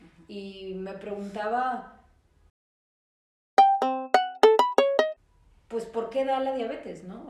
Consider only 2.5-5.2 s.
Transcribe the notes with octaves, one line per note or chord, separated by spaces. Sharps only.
G5
C4
F#5
A4
B5
C#5
D#5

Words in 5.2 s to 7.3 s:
pues, ¿por qué da la diabetes, no?